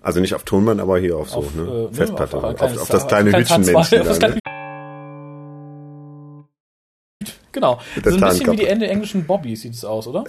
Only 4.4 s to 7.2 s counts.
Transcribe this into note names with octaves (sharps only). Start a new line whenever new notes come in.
D3 C#5 G5 A5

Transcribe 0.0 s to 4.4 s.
Also nicht auf Tonband, aber hier auf so, Auf, ne? äh, Festplatte. ein auf, kleines- auf das kleine Hütchenmännchen. H2, auf das da, kleine ne?